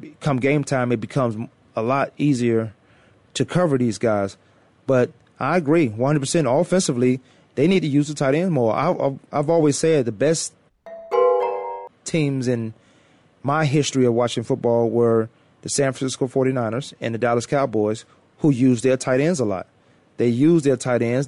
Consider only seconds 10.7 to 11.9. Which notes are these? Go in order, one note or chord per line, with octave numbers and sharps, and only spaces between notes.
E5
G4 A#4 B4 F5 G#5 C6
D5 F#5 A#5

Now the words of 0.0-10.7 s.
come game time it becomes a lot easier to cover these guys. But I agree, 100% offensively, they need to use the tight end more. I, I've, I've always said the best